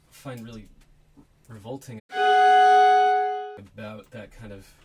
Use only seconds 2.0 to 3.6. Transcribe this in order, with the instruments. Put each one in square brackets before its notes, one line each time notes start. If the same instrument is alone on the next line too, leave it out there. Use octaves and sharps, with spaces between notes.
[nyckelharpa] G#4 F#5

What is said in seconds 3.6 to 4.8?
about that kind of